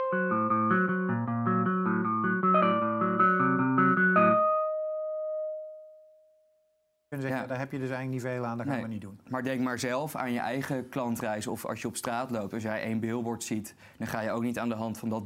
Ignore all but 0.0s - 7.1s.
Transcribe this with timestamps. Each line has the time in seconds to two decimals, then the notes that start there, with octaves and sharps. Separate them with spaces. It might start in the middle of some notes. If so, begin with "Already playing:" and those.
Already playing: C5
0.12 F#3
0.31 A2
0.50 A2
0.71 F#3
0.89 F#3
1.09 A#2
1.28 A#2
1.47 F#3
1.66 F#3
1.86 A2
2.05 A2
2.24 F#3
2.43 F#3
2.54 D#5
2.62 A2 D5
2.82 A2
3.01 F#3
3.20 F#3
3.39 C3
3.59 C3
3.78 F#3
3.97 F#3
4.16 A2 D#5